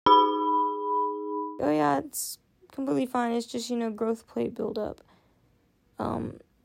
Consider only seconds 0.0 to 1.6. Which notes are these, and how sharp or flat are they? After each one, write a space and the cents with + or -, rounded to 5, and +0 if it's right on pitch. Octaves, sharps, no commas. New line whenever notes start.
D#4 +0 G#4 +0 B5 +0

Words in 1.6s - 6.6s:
oh yeah, it's completely fine. It's just, you know, growth plate buildup. Um,